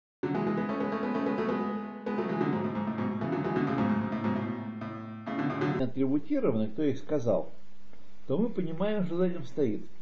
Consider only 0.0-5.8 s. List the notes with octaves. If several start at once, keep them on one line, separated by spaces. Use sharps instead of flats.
D3 F#3
E3 G#3
E3 G#3
G#3 B3
A3 C#4
G#3 B3
A3 C#4
G#3 B3
A3 C#4
G#3 B3
F#3 A3
G#3 B3
G#3 B3
F#3 A3
E3 G#3
D3 F#3
G#2
A2
G#2
A2
G#2 B2
C#3 E3
D3 F#3
E3 G#3
B2 D3
A2 C#3
G#2 B2
G#2
G#2
A2
G#2 B2
A2
A2
A2 C#3
B2 D3
A2 C#3
D3 F#3